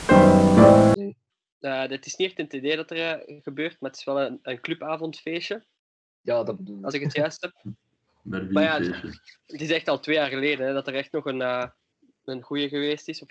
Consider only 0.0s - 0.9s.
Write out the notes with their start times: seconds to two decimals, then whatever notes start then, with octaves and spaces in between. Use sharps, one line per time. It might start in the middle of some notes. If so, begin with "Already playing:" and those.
0.09 F#2 D#3 G3 B3 C5
0.57 A2 E3 G#3 C4 D5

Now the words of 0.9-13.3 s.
nu? Het is niet echt een TD dat er gebeurt, maar het is wel een, een clubavondfeestje. Ja, dat bedoel ik. Als ik het juist heb. maar ja, het is echt al twee jaar geleden hè, dat er echt nog een, een goede geweest is. Of